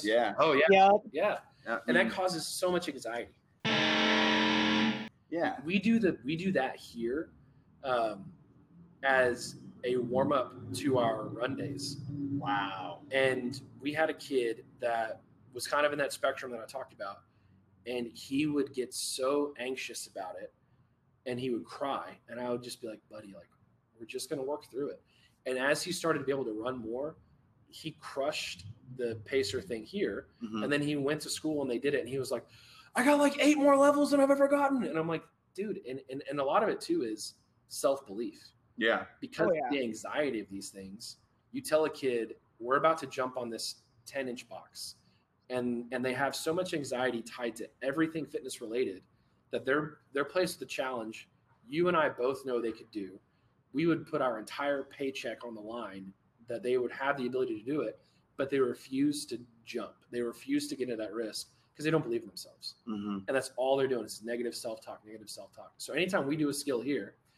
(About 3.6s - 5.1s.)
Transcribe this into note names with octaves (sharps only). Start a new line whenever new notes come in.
A3 D#4